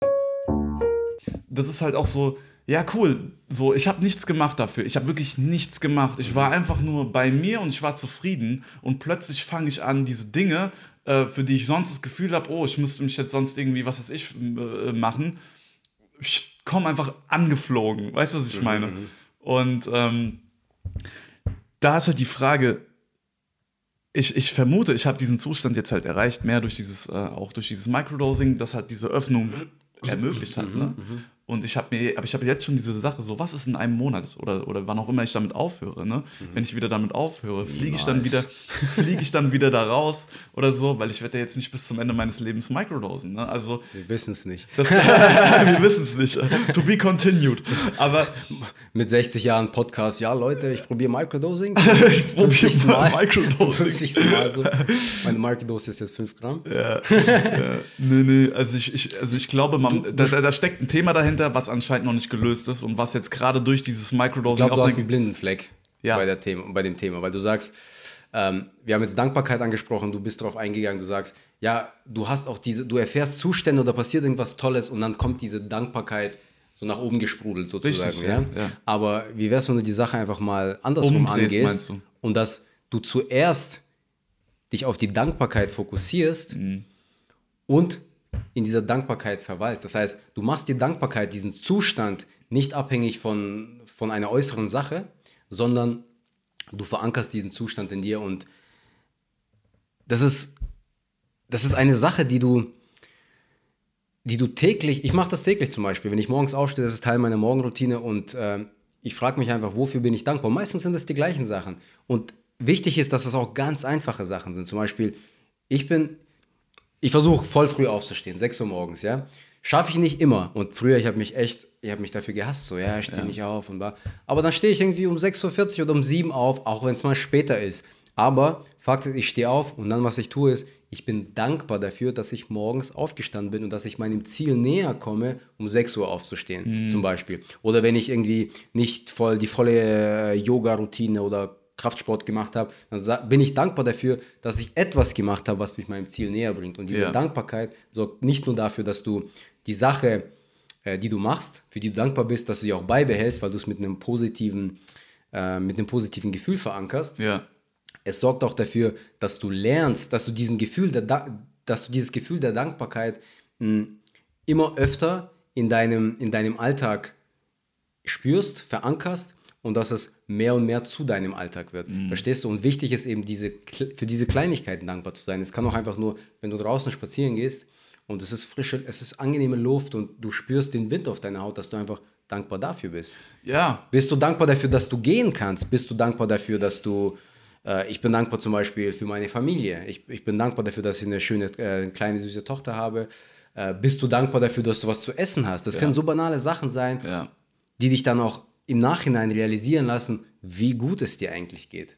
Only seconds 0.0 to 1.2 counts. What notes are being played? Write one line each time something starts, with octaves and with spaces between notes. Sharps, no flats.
C#5
D2
A#4